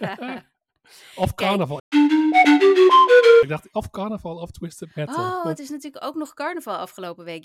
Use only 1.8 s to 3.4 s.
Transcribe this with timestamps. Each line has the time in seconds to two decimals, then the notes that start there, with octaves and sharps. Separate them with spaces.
1.93 D4
2.09 D#4
2.33 F#5
2.46 D4
2.60 G4
2.75 F#4
2.90 C6
3.08 B4
3.23 A#4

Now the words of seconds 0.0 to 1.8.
ja. of carnaval.